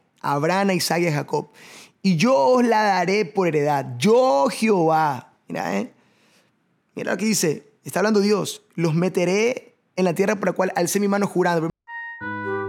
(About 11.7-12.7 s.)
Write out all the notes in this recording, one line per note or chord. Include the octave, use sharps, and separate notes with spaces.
A#5
G#2 B4
G4